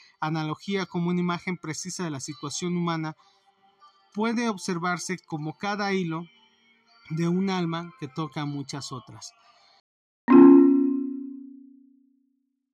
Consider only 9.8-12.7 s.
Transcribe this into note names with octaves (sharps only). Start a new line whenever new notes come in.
B3 C#4 F4